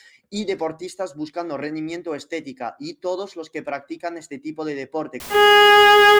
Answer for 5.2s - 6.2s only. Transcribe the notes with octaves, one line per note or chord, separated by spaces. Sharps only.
G#4